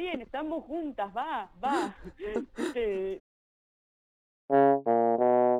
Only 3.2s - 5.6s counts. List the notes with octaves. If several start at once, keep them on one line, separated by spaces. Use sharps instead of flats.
C#3
A#2
B2